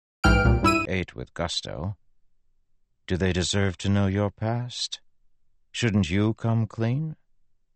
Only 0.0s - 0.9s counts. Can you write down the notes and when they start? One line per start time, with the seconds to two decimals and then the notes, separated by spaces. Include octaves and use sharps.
0.24 A#1 G#2 E3 G5 F6 D7
0.45 C2 A#2
0.63 G2 E4 E6 D#7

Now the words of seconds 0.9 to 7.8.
ate with gusto. Do they deserve to know your past? Shouldn't you come clean?